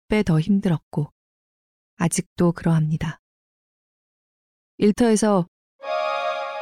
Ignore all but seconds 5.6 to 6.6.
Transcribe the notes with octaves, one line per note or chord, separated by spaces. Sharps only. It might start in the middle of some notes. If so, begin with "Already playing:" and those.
C#5 D#5 F5 G#5 D6 D#6